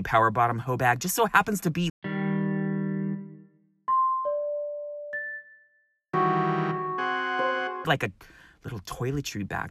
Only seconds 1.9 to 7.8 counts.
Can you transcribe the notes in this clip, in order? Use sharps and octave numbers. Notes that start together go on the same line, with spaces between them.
D#3 G3
C6
D5
A6
D#3 E3 G3 F#4
C4 G#4 F#5
C5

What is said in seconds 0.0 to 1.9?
power bottom hoe bag just so happens to be